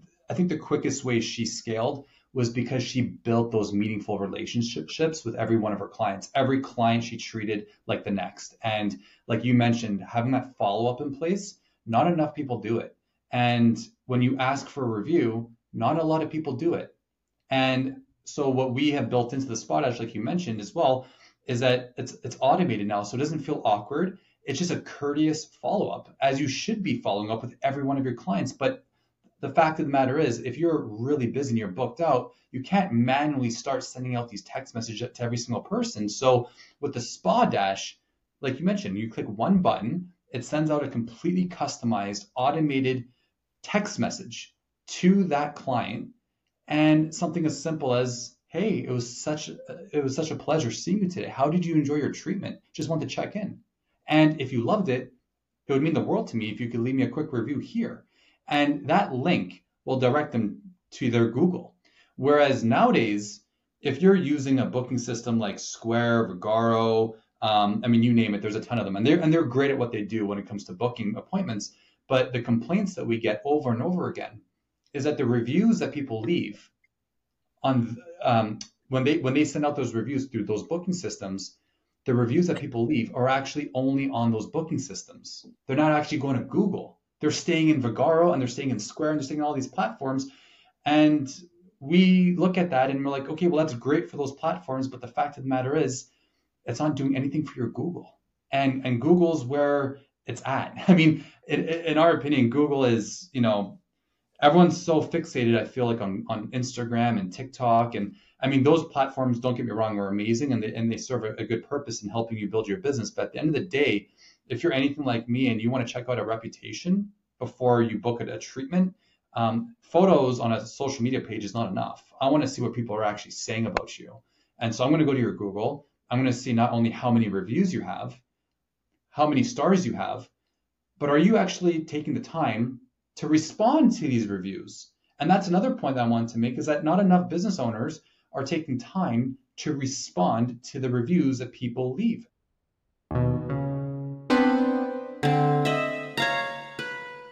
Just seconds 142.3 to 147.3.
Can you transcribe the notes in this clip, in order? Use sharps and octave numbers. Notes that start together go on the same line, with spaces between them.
D#2 B2
C#3
B3 C4 D4 B4 C5
D3 C4
D#5 E5
C#5 F5 A#5
B4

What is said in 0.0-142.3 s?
i think the quickest way she scaled was because she built those meaningful relationships with every one of her clients every client she treated like the next. And like you mentioned having that follow up in place not enough people do it. And when you ask for a review not a lot of people do it. And so what we have built into the Spa Dash, like you mentioned as well, is that it's it's automated now, so it doesn't feel awkward. It's just a courteous follow up, as you should be following up with every one of your clients. But the fact of the matter is, if you're really busy and you're booked out, you can't manually start sending out these text messages to every single person. So with the Spa Dash, like you mentioned, you click one button, it sends out a completely customized, automated text message to that client and something as simple as hey it was such it was such a pleasure seeing you today. How did you enjoy your treatment? Just want to check in. And if you loved it it would mean the world to me if you could leave me a quick review here. And that link will direct them to their google. Whereas nowadays if you're using a booking system like square vagaro um, i mean you name it there's a ton of them and they're and they're great at what they do when it comes to booking appointments but the complaints that we get over and over again is that the reviews that people leave on um, when they when they send out those reviews through those booking systems, the reviews that people leave are actually only on those booking systems. They're not actually going to Google. They're staying in Vagaro and they're staying in Square and they're staying in all these platforms. And we look at that and we're like, okay, well, that's great for those platforms, but the fact of the matter is, it's not doing anything for your Google. And and Google's where it's at. I mean, in our opinion, Google is, you know, everyone's so fixated, I feel like, on, on Instagram and TikTok. And I mean, those platforms, don't get me wrong, are amazing and they, and they serve a, a good purpose in helping you build your business. But at the end of the day, if you're anything like me and you want to check out a reputation before you book a, a treatment, um, photos on a social media page is not enough. I want to see what people are actually saying about you. And so I'm going to go to your Google. I'm going to see not only how many reviews you have, how many stars you have, but are you actually taking the time to respond to these reviews. And that's another point that I wanted to make is that not enough business owners are taking time to respond to the reviews that people leave.